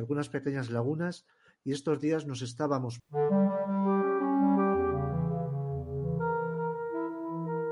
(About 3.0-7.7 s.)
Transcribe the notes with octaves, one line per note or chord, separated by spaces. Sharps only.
D3
G3
G3
G3
G4
C#4
C#4
G3
G4
E2
C#3
E3
C#3
C#3
E2
C#3
E3
A#4
E3
A#4
A#4
E4
E4
E3
A#4